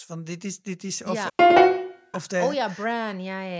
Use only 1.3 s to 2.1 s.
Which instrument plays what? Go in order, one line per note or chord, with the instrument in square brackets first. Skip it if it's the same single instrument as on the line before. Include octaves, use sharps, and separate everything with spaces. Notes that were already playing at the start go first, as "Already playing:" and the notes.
[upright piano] F4
F4
F#4